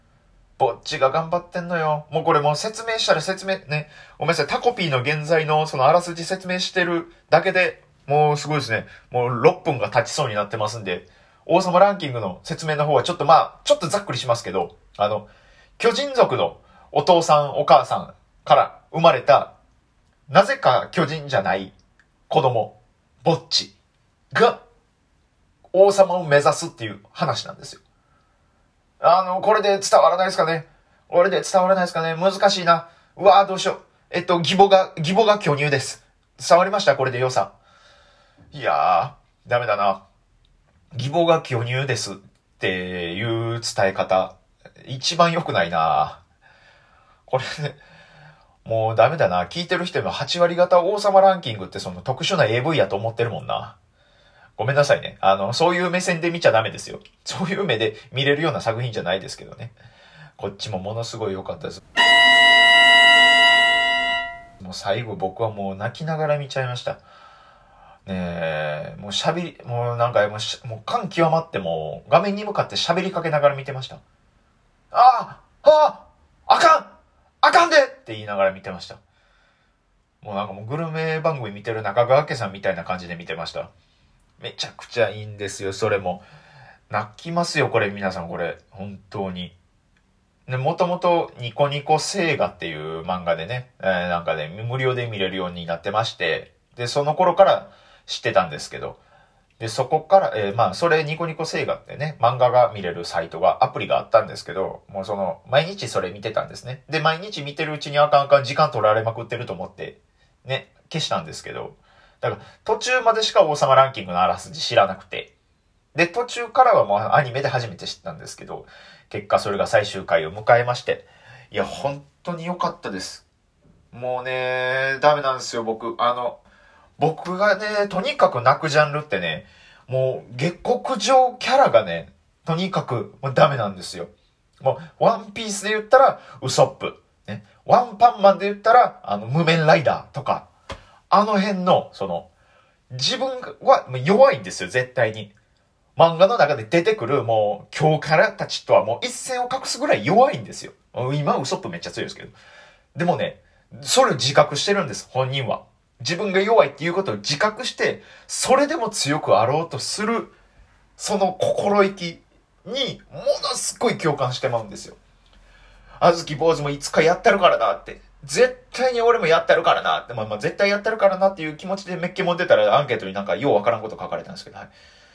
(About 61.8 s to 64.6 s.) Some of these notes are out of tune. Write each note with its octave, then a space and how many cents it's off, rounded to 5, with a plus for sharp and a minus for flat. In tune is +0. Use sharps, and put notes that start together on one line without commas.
F5 -20 B5 -25